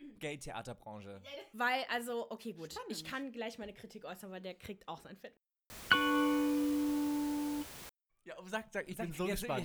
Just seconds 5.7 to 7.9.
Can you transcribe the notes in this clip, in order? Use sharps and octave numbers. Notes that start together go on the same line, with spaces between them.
D4 B4 C#6 F#6